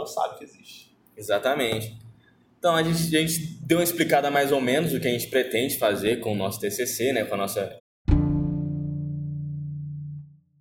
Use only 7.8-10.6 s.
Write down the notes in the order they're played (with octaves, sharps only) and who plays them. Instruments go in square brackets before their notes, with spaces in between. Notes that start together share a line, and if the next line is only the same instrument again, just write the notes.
[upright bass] F2 D3